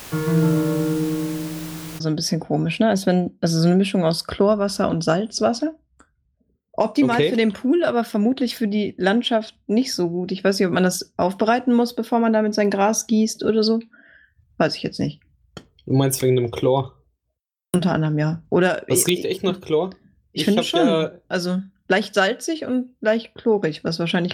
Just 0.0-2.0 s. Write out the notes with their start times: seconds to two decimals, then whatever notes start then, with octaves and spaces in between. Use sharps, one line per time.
0.12 D#3
0.26 E3
0.41 D3
0.56 D#3